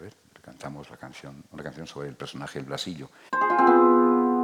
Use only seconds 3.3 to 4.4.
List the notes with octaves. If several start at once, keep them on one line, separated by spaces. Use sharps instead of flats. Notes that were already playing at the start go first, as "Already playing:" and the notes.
C5
G#4
F4
C4
B3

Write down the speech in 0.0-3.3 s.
A ver, cantamos la canción, una canción sobre el personaje el Blasillo,